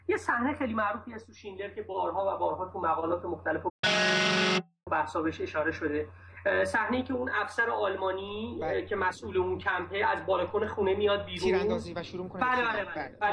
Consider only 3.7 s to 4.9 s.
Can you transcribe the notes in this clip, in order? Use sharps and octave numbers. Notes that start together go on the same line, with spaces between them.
F#3 G#3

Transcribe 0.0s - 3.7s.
یه صحنه خیلی معروفی از تو شیندلر که بارها و بارها تو مقالات مختلف و